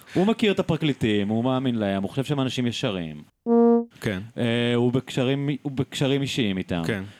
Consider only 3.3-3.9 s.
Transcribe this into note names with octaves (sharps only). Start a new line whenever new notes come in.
A#3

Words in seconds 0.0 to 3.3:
הוא מכיר את הפרקליטים, הוא מאמין להם, הוא חושב שהם אנשים ישרים.